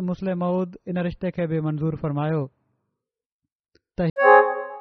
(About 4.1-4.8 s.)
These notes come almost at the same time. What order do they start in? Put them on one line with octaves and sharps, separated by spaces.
C#5 C4 G#4